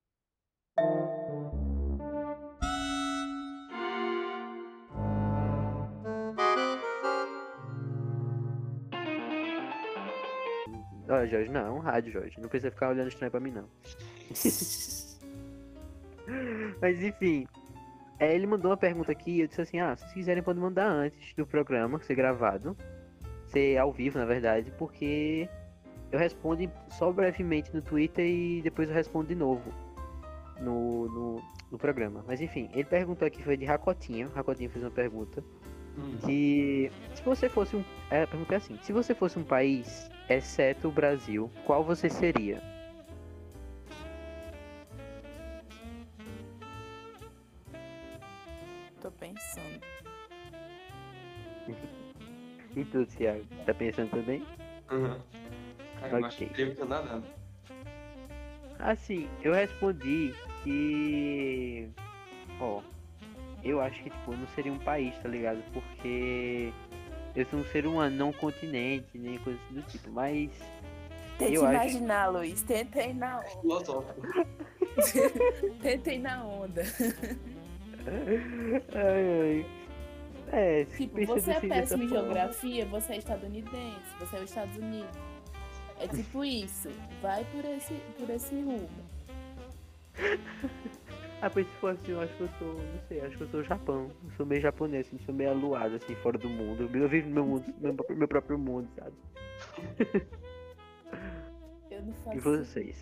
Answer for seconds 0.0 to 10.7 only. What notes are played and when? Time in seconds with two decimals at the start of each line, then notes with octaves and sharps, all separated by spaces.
0.78 D#3 F3 E5
1.28 D3
1.52 C#2
1.99 D4
2.62 C#4 E5 F#5
3.71 A#3 F4 G4 F#5
4.92 G#1 D3
6.04 A3
6.38 F#4 G#4 D#5 B5 C6 D6
6.56 C4 B5 D6 F#6
6.82 A#4
7.03 C#4 G4 C5 F6
7.58 A#2 C#3
8.94 F4
9.06 D#4
9.19 A#2
9.30 D#4
9.43 E4
9.58 C3
9.71 A5
9.84 A4
9.96 G2
10.08 C5
10.25 C5
10.47 A#4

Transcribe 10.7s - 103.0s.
Ó, Jorge, não, é um rádio, Jorge. Não precisa ficar olhando estranho pra mim, não. Mas enfim. é, ele mandou uma pergunta aqui e eu disse assim, ah, se vocês quiserem podem mandar antes do programa ser gravado. Ser ao vivo, na verdade, porque eu respondo só brevemente no Twitter e depois eu respondo de novo no, no, no programa. Mas enfim, ele perguntou aqui, foi de Racotinha. Racotinha fez uma pergunta. Hum. Que se você fosse um. É, a pergunta é assim: se você fosse um país, exceto o Brasil, qual você seria? Tô pensando. E tu, Thiago? Tá pensando também? Uhum. Cara, eu acho Ok. que seria o Canadá. Assim, eu respondi que. Ó. Eu acho que, tipo, não seria um país, tá ligado? Porque. Eu sou um ser humano, não um continente, nem coisa do tipo. Mas. Tente Eu acho- imaginar, Luiz. Tenta ir na onda. Tenta ir na onda. Ai, ai. É, Tipo, você é péssimo em geografia, você é estadunidense, você é os Estados Unidos. É tipo isso. Vai por esse, por esse rumo. Ah, pois se for assim, eu acho que eu sou, não sei, acho que eu sou Japão. Eu sou meio japonês, assim, sou meio aluado, assim, fora do mundo. Eu vivo no meu mundo, meu, meu próprio mundo, sabe? Eu não faço E vocês?